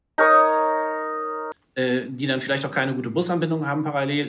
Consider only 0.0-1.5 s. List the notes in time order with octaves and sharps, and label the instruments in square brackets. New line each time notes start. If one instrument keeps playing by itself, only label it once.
[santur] D#4 A#4 C#5 D#6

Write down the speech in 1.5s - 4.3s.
äh, die dann vielleicht auch keine gute Busanbindung haben parallel.